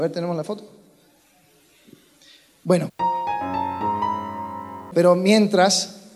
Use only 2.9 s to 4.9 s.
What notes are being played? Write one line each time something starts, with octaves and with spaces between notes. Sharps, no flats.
F3 A#5
G#5
F#2
A5
G#2 A#5
B5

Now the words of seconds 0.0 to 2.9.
ver, tenemos la foto. Bueno,